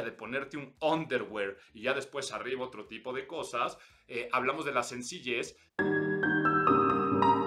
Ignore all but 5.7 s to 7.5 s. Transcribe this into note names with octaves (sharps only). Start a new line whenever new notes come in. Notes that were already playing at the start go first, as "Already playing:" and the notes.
D#3 G3 A#3 G#6
D#3 G3 A#3 G6
E6
C#3 G3 A#3 D#6
D#6
C#3 G3 A#3
A#5